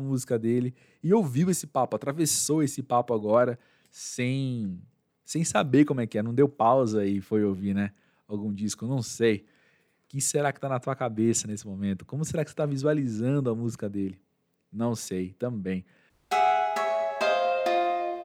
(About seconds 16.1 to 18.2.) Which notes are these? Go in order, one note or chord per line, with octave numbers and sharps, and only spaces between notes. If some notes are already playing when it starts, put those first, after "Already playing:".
G#4 E5 F#5
C#5 E5
C5 D#5 F5
F4 D#5